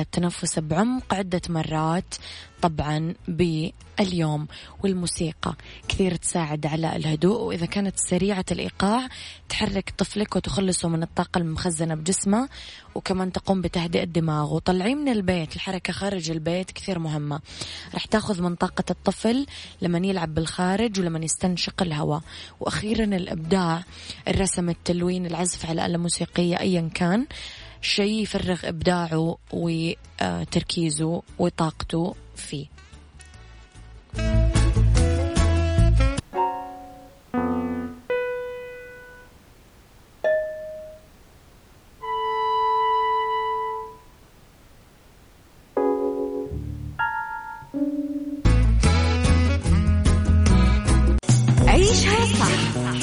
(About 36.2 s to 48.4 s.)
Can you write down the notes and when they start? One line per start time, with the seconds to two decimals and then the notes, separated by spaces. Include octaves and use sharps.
36.33 C#4 F#4 C5 A#5
37.34 F2 B3
38.10 B4
40.24 D#5
42.03 A4 B5
45.77 C#4 F#4 G#4 B4 C#5
46.51 D2 A2 D3
46.99 A5 A#5 F6 G#6
47.74 C#4 D4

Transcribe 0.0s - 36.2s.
التنفس بعمق عدة مرات طبعا باليوم. والموسيقى. كثير تساعد على الهدوء وإذا كانت سريعة الإيقاع تحرك طفلك وتخلصه من الطاقة المخزنة بجسمه وكمان تقوم بتهدئة دماغه وطلعيه من البيت الحركة خارج البيت كثير مهمة. راح تاخذ من طاقة الطفل لما يلعب بالخارج ولما يستنشق الهواء. وأخيرا الإبداع الرسم التلوين العزف على آلة موسيقية أيا كان. شيء يفرغ إبداعه وتركيزه وطاقته فيه.